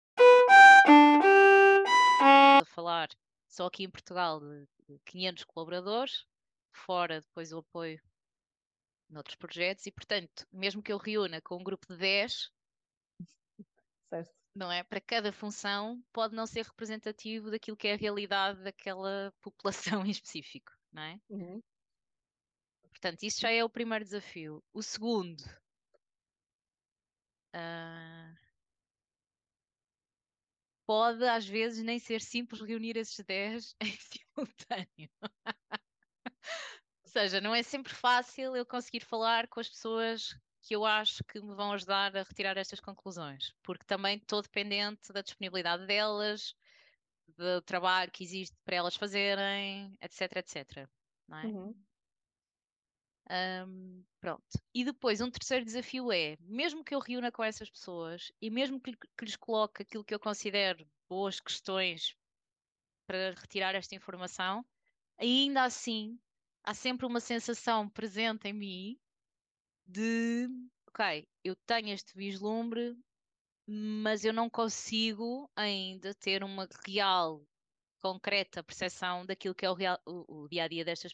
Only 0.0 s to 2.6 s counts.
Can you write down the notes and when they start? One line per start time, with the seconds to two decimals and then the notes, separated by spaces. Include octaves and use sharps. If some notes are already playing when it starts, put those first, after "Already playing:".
0.18 B4
0.49 G5
0.87 D4
1.22 G4
1.86 B5
2.23 C#4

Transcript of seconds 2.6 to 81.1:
a falar só aqui em Portugal de, de 500 colaboradores, fora depois o apoio noutros projetos, e portanto, mesmo que eu reúna com um grupo de 10, certo. Não é? Para cada função pode não ser representativo daquilo que é a realidade daquela população em específico, não é? Uhum. Portanto, isso já é o primeiro desafio. O segundo, uh, pode às vezes nem ser simples reunir esses 10 em simultâneo. Ou seja, não é sempre fácil eu conseguir falar com as pessoas que eu acho que me vão ajudar a retirar estas conclusões, porque também estou dependente da disponibilidade delas, do trabalho que existe para elas fazerem, etc, etc. Não é? Uhum. Um, pronto. E depois, um terceiro desafio é, mesmo que eu reúna com essas pessoas e mesmo que, que lhes coloque aquilo que eu considero boas questões para retirar esta informação, ainda assim há sempre uma sensação presente em mim de, ok, eu tenho este vislumbre, mas eu não consigo ainda ter uma real, concreta percepção daquilo que é o, real, o, o dia a dia destas